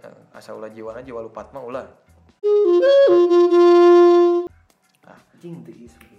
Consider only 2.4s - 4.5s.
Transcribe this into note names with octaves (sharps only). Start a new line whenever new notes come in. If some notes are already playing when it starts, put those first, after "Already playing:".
G#4
F4
C5
C#5
F4
F4
F4